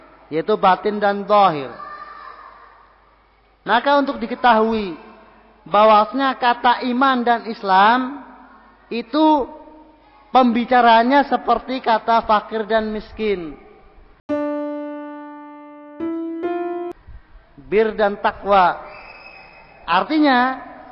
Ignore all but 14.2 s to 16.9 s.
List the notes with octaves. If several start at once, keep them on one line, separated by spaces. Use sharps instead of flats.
D4
E4
F4